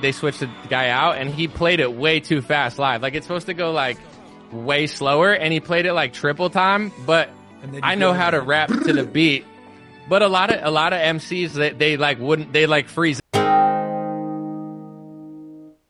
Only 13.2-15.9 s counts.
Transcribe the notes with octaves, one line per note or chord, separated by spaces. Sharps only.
D#3 G#3 C4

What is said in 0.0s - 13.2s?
they switched the guy out and he played it way too fast live. Like it's supposed to go like way slower and he played it like triple time. But I know how to rap to the beat. But a lot of a lot of MCs they, they like wouldn't they like freeze